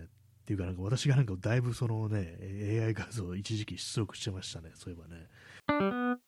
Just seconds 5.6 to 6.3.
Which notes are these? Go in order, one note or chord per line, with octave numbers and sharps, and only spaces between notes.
D4
G3
B3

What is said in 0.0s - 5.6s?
っていうか、なんか私がなんかだいぶそのね、AI 画像一時期出力してましたね、そういえばね。